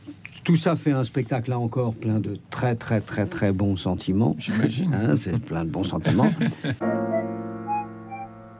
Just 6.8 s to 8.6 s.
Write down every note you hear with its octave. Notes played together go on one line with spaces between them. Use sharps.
A2 F3 A#3 C#4 D#5
E5
G#5
G5